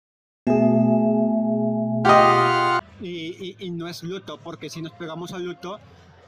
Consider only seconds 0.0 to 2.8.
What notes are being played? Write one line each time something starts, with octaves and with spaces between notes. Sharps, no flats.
B2 A3 G#4 E5 G#5
F4 G4 D#5 F#5 F6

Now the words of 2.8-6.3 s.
y, y- y no es luto, porque si nos pegamos al luto,